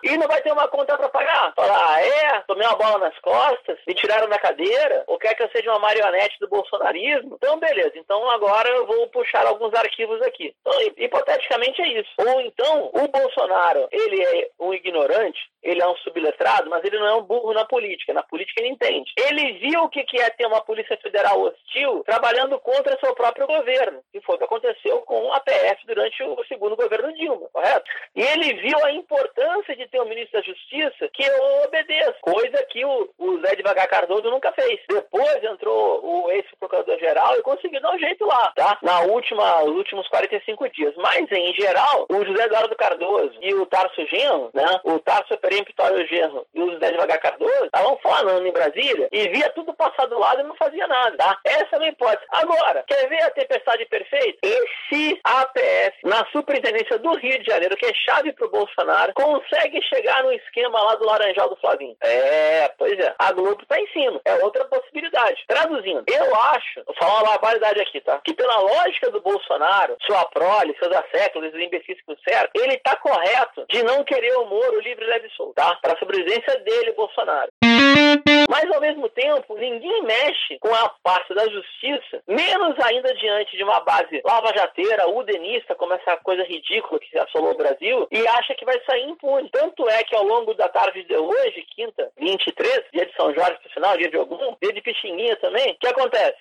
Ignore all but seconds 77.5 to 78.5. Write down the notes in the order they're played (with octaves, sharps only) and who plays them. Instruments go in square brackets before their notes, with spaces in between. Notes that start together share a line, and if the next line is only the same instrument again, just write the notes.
[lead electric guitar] A#3
C#4
D4
D4